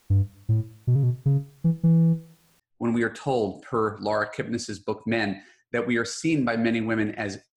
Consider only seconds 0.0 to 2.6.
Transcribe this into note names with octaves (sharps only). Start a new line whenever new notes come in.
G2
A2
B2
C#3
B2
C#3
E3
E3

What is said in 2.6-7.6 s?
when we are told, per Laura Kipnis's book Men, that we are seen by many women as